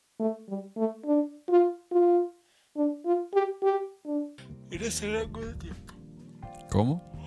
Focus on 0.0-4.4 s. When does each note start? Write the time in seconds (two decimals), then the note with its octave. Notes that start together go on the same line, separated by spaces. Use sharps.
0.20 A3
0.49 G3
0.77 A3
1.05 D4
1.49 F4
1.92 F4
2.77 D4
3.06 F4
3.34 G4
3.63 G4
4.06 D4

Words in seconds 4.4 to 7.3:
en ese rango de tiempo. ¿Cómo?